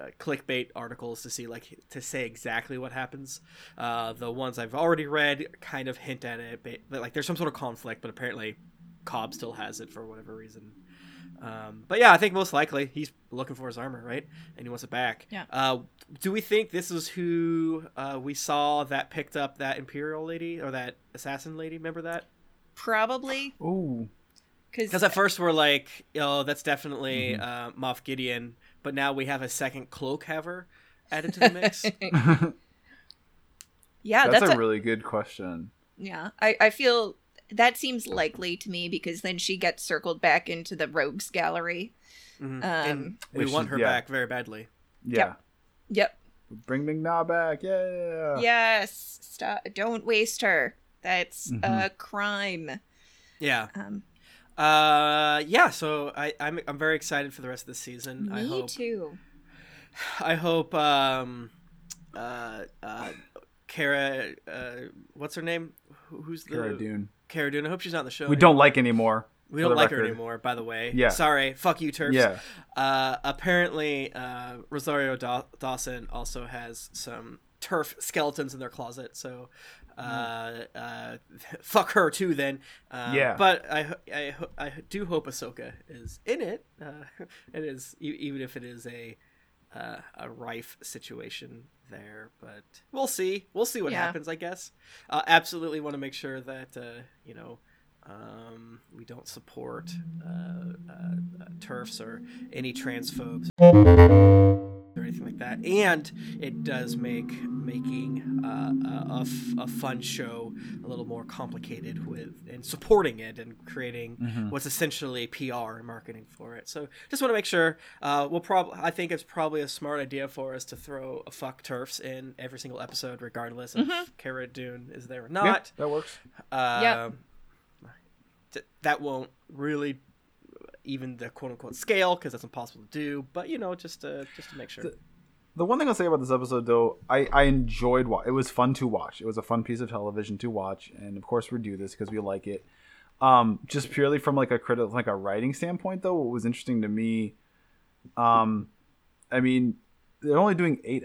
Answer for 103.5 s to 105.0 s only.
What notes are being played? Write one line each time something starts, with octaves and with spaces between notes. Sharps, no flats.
F3
G#2
F2
F2
G2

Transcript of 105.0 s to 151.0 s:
or anything like that. And it does make making uh, a, a f- a fun show a little more complicated with and supporting it and creating Mhm. what's essentially PR and marketing for it. So just want to make sure. Uh, we'll probably. I think it's probably a smart idea for us to throw a fuck TERFs in every single episode, regardless of if Cara Dune is there or Yeah, not. that works. Um, th- that won't really even the quote unquote scale because that's impossible to do. But you know, just to just to make sure. The- The one thing I'll say about this episode, though, I, I enjoyed. Wa- it was fun to watch. It was a fun piece of television to watch, and of course we do this because we like it. Um, just purely from like a critical, like a writing standpoint, though, what was interesting to me, um, I mean, they're only doing eight